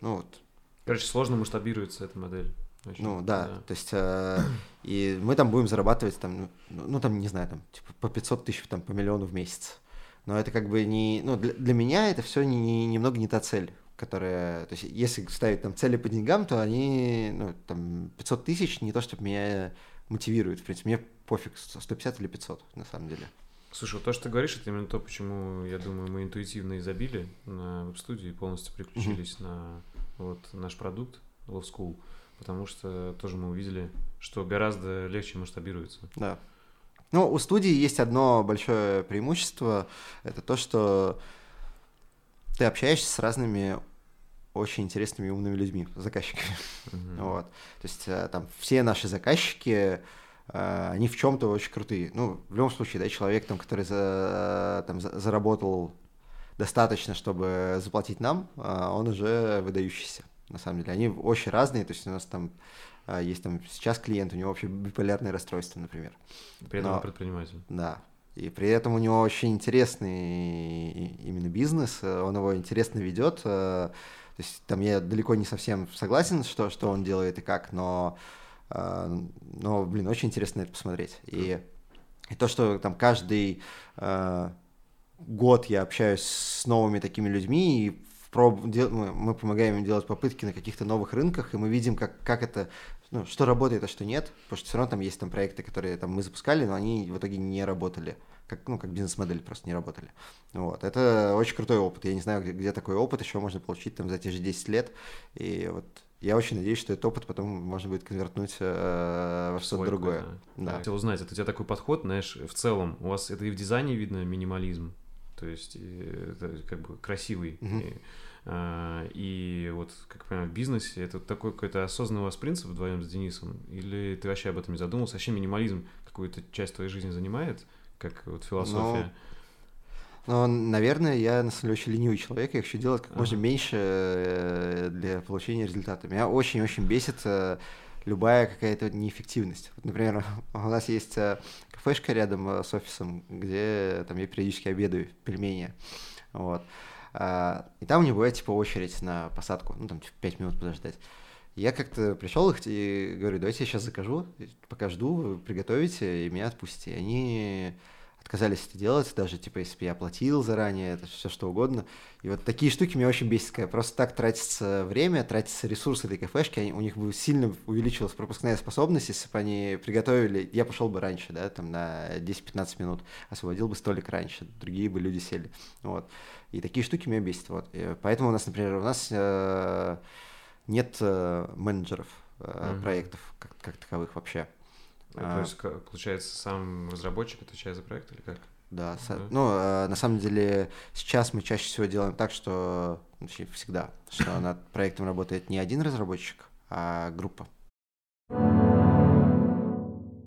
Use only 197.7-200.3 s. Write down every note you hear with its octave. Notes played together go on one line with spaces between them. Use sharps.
F2 G#2 D3 F#3 A3 B3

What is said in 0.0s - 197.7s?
Ну, вот. Короче, сложно масштабируется эта модель. Очень, ну да, да, то есть э, и мы там будем зарабатывать там, ну, ну там не знаю там типа по 500 тысяч там по миллиону в месяц, но это как бы не, ну для, для меня это все не, не, немного не та цель, которая, то есть если ставить там цели по деньгам, то они, ну там 500 тысяч не то, чтобы меня мотивирует, в принципе, мне пофиг 150 или 500 на самом деле. Слушай, вот то, что ты говоришь, это именно то, почему, я думаю, мы интуитивно и забили на веб-студии и полностью переключились mm-hmm. на вот наш продукт Love School потому что тоже мы увидели, что гораздо легче масштабируется. Да. Ну, у студии есть одно большое преимущество, это то, что ты общаешься с разными очень интересными и умными людьми, заказчиками. Uh-huh. Вот. То есть э, там все наши заказчики, э, они в чем-то очень крутые. Ну, в любом случае, да, человек, там, который за, там, заработал достаточно, чтобы заплатить нам, э, он уже выдающийся на самом деле. Они очень разные, то есть у нас там а, есть там сейчас клиент, у него вообще биполярное расстройство, например. При этом Но, предприниматель. Да. И при этом у него очень интересный именно бизнес, он его интересно ведет. Э, то есть там я далеко не совсем согласен, что, что он делает и как, но, э, но блин, очень интересно это посмотреть. И, и то, что там каждый э, год я общаюсь с новыми такими людьми, и проб, дел, мы, мы помогаем им делать попытки на каких-то новых рынках, и мы видим, как, как это, ну, что работает, а что нет, потому что все равно там есть там проекты, которые там мы запускали, но они в итоге не работали, как, ну, как бизнес-модель просто не работали. Вот, это очень крутой опыт, я не знаю, где, где такой опыт еще можно получить там за те же 10 лет, и вот я очень надеюсь, что этот опыт потом можно будет конвертнуть э, во что-то другое. Да. Да. Хотел узнать, это у тебя такой подход, знаешь, в целом, у вас это и в дизайне видно минимализм, то есть это как бы красивый. Угу. И, а, и вот, как я понимаю, в бизнесе это такой какой-то осознанный у вас принцип вдвоем с Денисом? Или ты вообще об этом не задумывался? Вообще минимализм какую-то часть твоей жизни занимает, как вот философия? Ну, наверное, я на самом деле очень ленивый человек, я хочу делать как ага. можно меньше э, для получения результата. Меня очень-очень бесит э, любая какая-то неэффективность. Вот, например, у нас есть э, кафешка рядом э, с офисом, где там я периодически обедаю, пельмени. Вот. А, и там у него бывает, типа, очередь на посадку, ну, там, типа, 5 минут подождать. Я как-то пришел их и говорю, давайте я сейчас закажу, пока жду, приготовите и меня отпустите. И они отказались это делать, даже типа если бы я оплатил заранее, это все что угодно. И вот такие штуки меня очень бесит, просто так тратится время, тратится ресурсы этой кафешки, они, у них бы сильно увеличилась пропускная способность, если бы они приготовили, я пошел бы раньше, да, там на 10-15 минут, освободил бы столик раньше, другие бы люди сели, вот. И такие штуки меня бесит, вот. И поэтому у нас, например, у нас э, нет э, менеджеров э, mm-hmm. проектов как, как таковых вообще. То есть, получается, сам разработчик отвечает за проект или как? Да, да. ну, э, на самом деле, сейчас мы чаще всего делаем так, что, точнее, всегда, что над проектом работает не один разработчик, а группа.